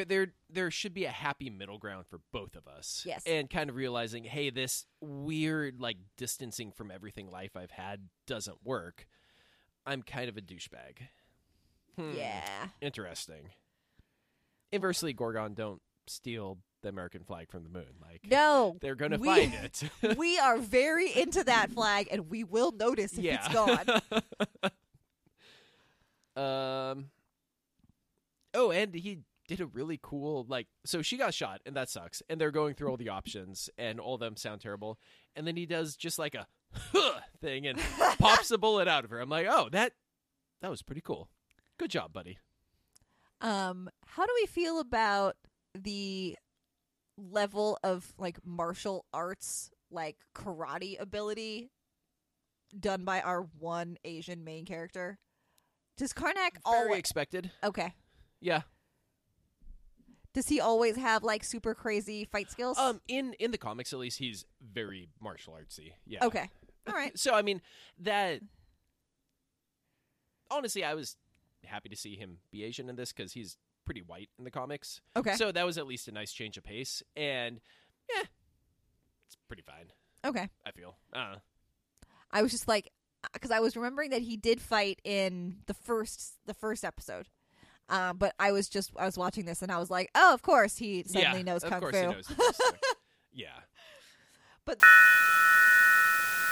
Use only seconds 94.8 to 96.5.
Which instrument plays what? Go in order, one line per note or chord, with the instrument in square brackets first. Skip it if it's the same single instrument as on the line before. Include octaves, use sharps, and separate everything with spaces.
[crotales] E6 F#6 A6 A#6 D#7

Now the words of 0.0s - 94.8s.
there, there should be a happy middle ground for both of us. Yes. and kind of realizing, hey, this weird like distancing from everything life I've had doesn't work. I'm kind of a douchebag. Hmm. Yeah. Interesting. Inversely, Gorgon don't steal the American flag from the moon. Like No, they're gonna find it. we are very into that flag, and we will notice if Yeah. it's gone. Um. Oh, and he did a really cool like. So she got shot, and that sucks. And they're going through all the options, and all of them sound terrible. And then he does just like a huh thing and pops a bullet out of her. I'm like, oh, that that was pretty cool. Good job, buddy. Um, how do we feel about the level of like martial arts, like karate ability done by our one Asian main character? Does Karnak Very always expected. okay? Yeah. Does he always have like super crazy fight skills? Um. In in the comics, at least, he's very martial artsy. Yeah. okay, all right. So I mean that. Honestly, I was happy to see him be Asian in this because he's pretty white in the comics. Okay. So that was at least a nice change of pace, and yeah, it's pretty fine. Okay. I feel. Uh, I was just like, because I was remembering that he did fight in the first the first episode. Um, but I was just I was watching this and I was like, oh, of course he suddenly yeah, knows of kung course fu. he knows. yeah. But